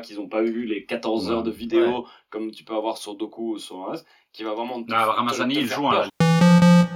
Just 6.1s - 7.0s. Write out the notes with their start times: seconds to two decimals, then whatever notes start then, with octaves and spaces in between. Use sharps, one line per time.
6.20 E3
6.41 F3
6.62 F3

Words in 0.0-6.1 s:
qu'ils ont pas vu les 14 heures de vidéo comme tu peux avoir sur Doku ou sur qui va vraiment te, Non, Ramazani, te- te il joue à la peur.